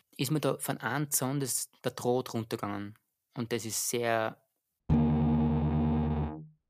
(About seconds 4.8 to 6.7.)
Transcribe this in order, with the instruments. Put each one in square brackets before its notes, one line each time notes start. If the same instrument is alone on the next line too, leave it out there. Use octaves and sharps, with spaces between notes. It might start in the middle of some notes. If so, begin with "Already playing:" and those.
[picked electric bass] D#2 D3 A#3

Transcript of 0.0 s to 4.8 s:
Ist mir da von einem Zahn das, der Draht runtergegangen. Und das ist sehr